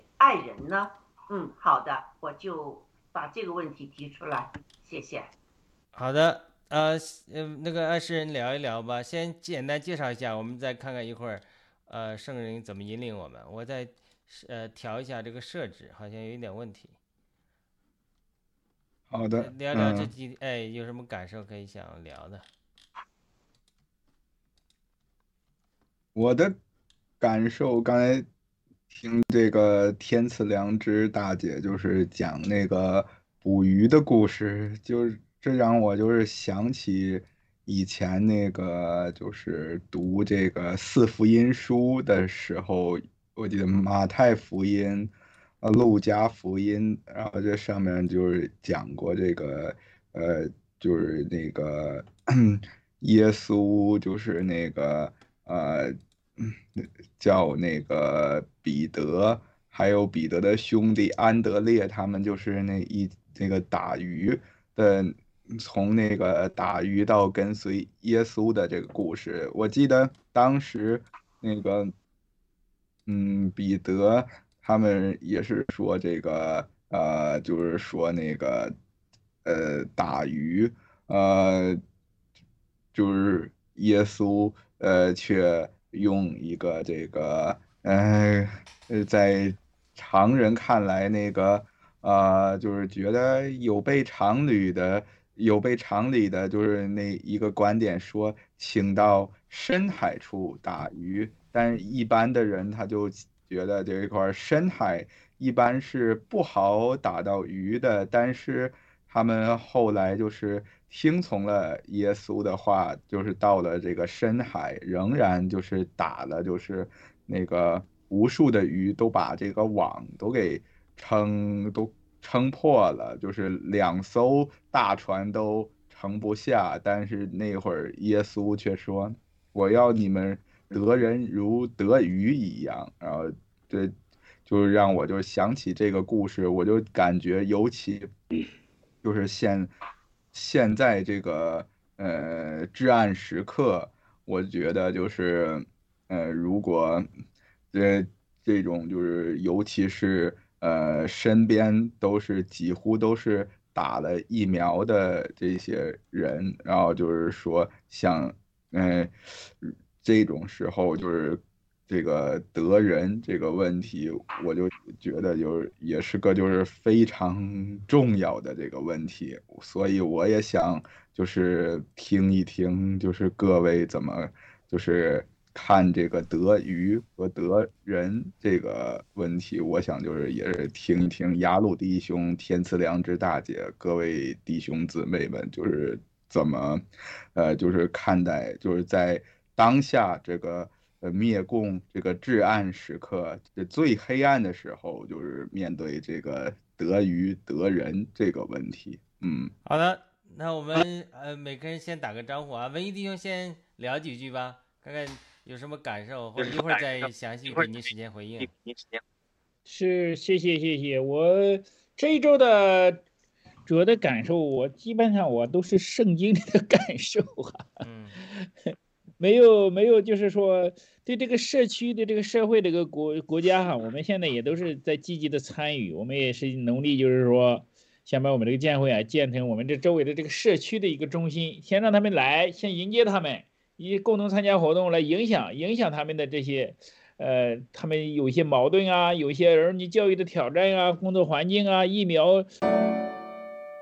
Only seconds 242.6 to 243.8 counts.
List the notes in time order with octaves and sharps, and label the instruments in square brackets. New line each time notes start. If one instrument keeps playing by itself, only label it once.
[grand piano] F#3 A3 C#4 E4 D5 F#5